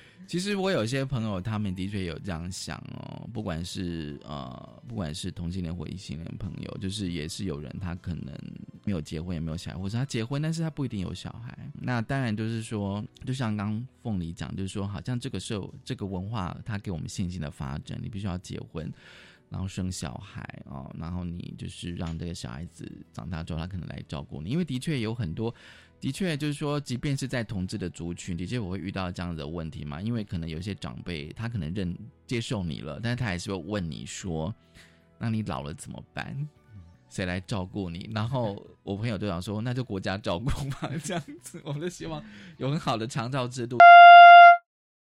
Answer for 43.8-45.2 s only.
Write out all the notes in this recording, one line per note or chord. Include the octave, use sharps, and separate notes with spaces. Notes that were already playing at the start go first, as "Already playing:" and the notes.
Already playing: F5